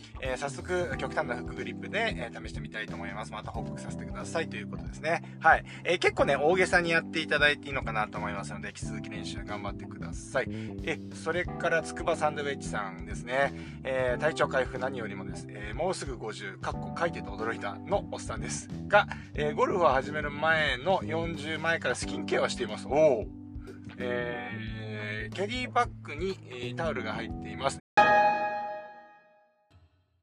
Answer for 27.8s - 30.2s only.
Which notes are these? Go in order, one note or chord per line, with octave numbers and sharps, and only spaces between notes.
D#5 G#5